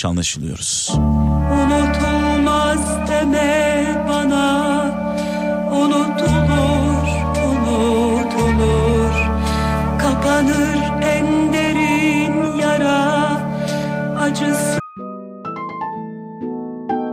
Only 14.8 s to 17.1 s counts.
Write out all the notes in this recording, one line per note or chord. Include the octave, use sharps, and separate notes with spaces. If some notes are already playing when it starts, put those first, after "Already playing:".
Already playing: D#6
G3 B3 F#4 B4 D#5
E3 A3 E4 A4 E6
C6
C6
A5
E3 A3 E4 A4
B3 D#4 F#4 A4
B3 D#4 F#4 A4 G5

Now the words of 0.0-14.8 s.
anlaşılıyoruz. Unutulmaz deme bana. Unutulur, unutulur. Kapanır en derin yara. Acısı